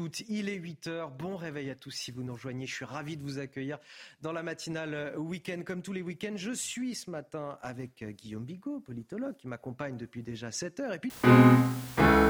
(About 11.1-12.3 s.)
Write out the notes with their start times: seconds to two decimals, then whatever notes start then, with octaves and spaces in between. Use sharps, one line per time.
11.24 B2 G#3 C4
11.97 C#2 C#3 E3 A3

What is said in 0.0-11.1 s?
août, il est 8h. Bon réveil à tous si vous nous rejoignez. Je suis ravi de vous accueillir dans la matinale week-end. Comme tous les week-ends, je suis ce matin avec Guillaume Bigot, politologue, qui m'accompagne depuis déjà 7 heures. Et puis